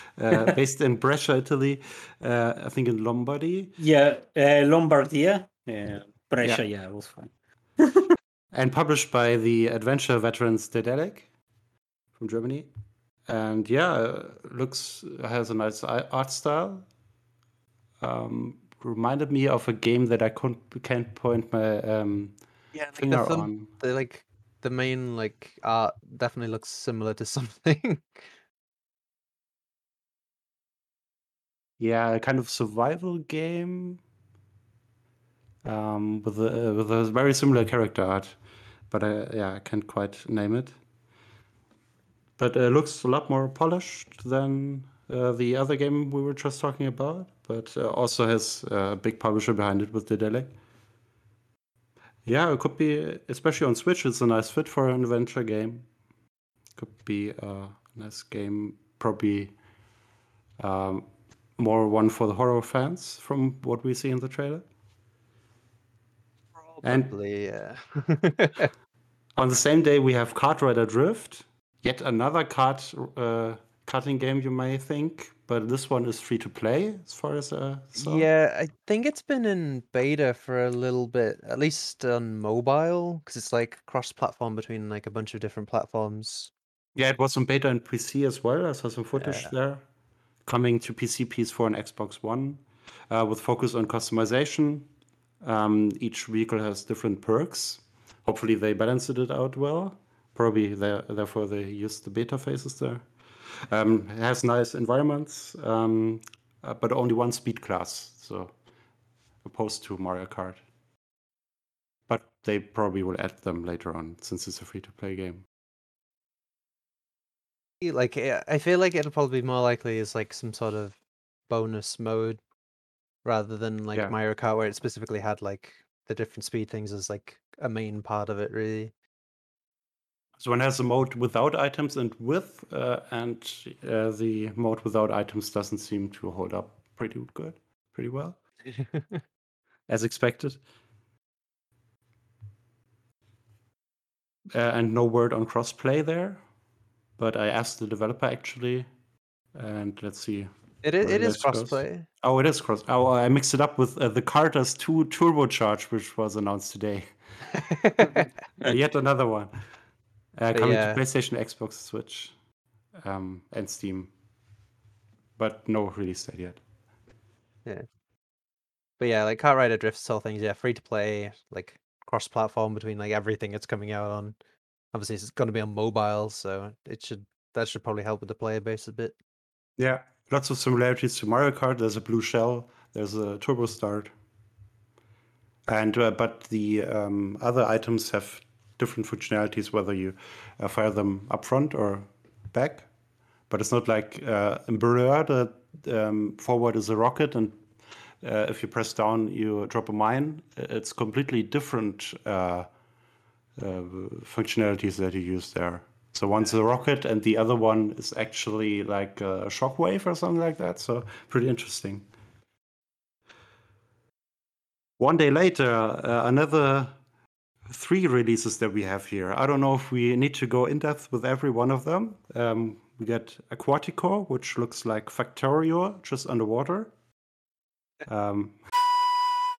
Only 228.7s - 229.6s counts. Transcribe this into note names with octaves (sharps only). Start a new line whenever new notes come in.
B5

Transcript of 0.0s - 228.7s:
Uh, based in Brescia, Italy, uh, I think in Lombardy. Yeah, uh, Lombardia. Yeah, Brescia. Yeah, it was fine. and published by the adventure veterans Daedalic from Germany. And yeah, uh, looks has a nice art style. Um, reminded me of a game that I couldn't can't point my um, Yeah, like finger the, on. the like the main like art definitely looks similar to something. Yeah, a kind of survival game um, with a with a very similar character art, but I, yeah, I can't quite name it. But it looks a lot more polished than uh, the other game we were just talking about, but uh, also has a big publisher behind it with Daedalic. Yeah, it could be, especially on Switch, it's a nice fit for an adventure game. Could be a nice game, probably um, more one for the horror fans from what we see in the trailer. And- Probably, yeah. On the same day, we have Kart Rider Drift, yet another kart uh, karting game, you may think, but this one is free to play, as far as I saw. Yeah, I think it's been in beta for a little bit, at least on mobile, because it's like cross-platform between like a bunch of different platforms. Yeah, it was on beta and PC as well. I saw some footage Yeah. there. Coming to PC, PS4, and Xbox One, uh, with focus on customization. Um, each vehicle has different perks. Hopefully, they balanced it out well. Probably, there, therefore, they used the beta phases there. Um, it has nice environments, um, uh, but only one speed class, so opposed to Mario Kart. But they probably will add them later on, since it's a free-to-play game. Like, I feel like it'll probably be more likely as like some sort of bonus mode rather than like Yeah. Mario Kart, where it specifically had like the different speed things as like a main part of it, really. So one has a mode without items and with, uh, and uh, the mode without items doesn't seem to hold up pretty good, pretty well, as expected. Uh, and no word on crossplay there, but I asked the developer actually, and let's see. It is, it is goes. crossplay. Oh, it is cross. Oh, I mixed it up with uh, the Carter's 2 turbocharge, which was announced today. Yet another one. Uh, coming yeah. to PlayStation, Xbox, Switch, um, and Steam. But no release date yet. Yeah, but yeah, like Kart Rider Drift whole things, yeah, free to play, like cross platform between like everything it's coming out on. Obviously it's gonna be on mobile, so it should that should probably help with the player base a bit. Yeah, lots of similarities to Mario Kart. There's a blue shell. There's a turbo start. And uh, but the um, other items have different functionalities, whether you uh, fire them up front or back. But it's not like uh, in Burrow, the um, forward is a rocket, and uh, if you press down, you drop a mine. It's completely different uh, uh, functionalities that you use there. So one's a rocket, and the other one is actually like a shockwave or something like that. So pretty interesting. One day later, uh, another three releases that we have here. I don't know if we need to go in depth with every one of them. Um, we get Aquatico, which looks like Factorio, just underwater. Um,